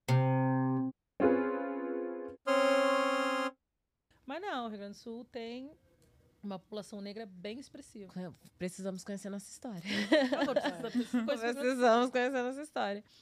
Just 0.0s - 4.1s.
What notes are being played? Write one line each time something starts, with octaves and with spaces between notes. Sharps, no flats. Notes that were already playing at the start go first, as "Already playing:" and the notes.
C3
C4 C#4 F4 G#4 B4
C4 C#4 C#5 C6 D#6 F6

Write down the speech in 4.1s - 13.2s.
Mas não, o Rio Grande do Sul tem uma população negra bem expressiva. Precisamos conhecer nossa história. Agora precisa- Precisamos conhecer nossa história.